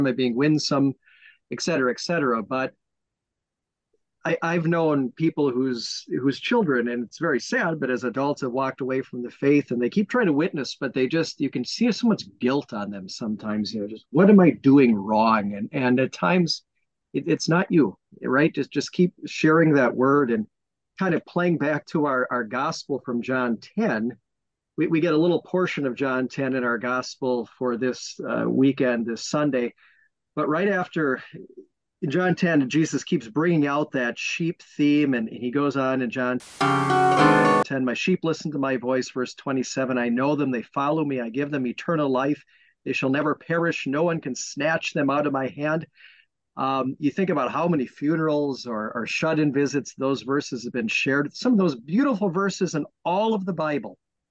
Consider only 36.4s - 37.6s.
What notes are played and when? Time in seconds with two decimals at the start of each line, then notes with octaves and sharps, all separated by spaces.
36.61 F2 C#3 G4
36.90 F#4
37.11 C#5
37.17 C3 D#3 G#3 B3 D4 C5
37.45 C#5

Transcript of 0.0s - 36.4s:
Am I being winsome? Et cetera, et cetera. But I, have known people whose whose children, and it's very sad, but as adults have walked away from the faith and they keep trying to witness, but they just you can see so much guilt on them sometimes. You know, just what am I doing wrong? And and at times, it, it's not you, right? Just just keep sharing that word and kind of playing back to our our gospel from John ten. We, we get a little portion of John 10 in our gospel for this uh, weekend, this Sunday. But right after John 10, Jesus keeps bringing out that sheep theme, and he goes on in John